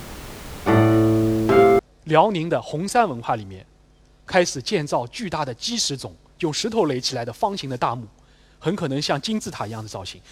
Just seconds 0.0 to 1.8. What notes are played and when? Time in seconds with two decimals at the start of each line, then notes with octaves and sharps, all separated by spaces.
0.66 A2 D5 F#5
1.49 C3 F5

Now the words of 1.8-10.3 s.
辽宁的红山文化里面，开始建造巨大的基石冢，用石头垒起来的方形的大墓，很可能像金字塔一样的造型。